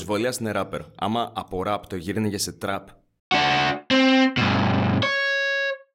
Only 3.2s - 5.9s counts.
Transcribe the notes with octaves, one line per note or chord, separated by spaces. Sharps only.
D4 F#4
C4
G2 B2
C#5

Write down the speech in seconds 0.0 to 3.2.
Ισβολία είναι ράπερ. Άμα από ραπ το γύρινε σε τραπ,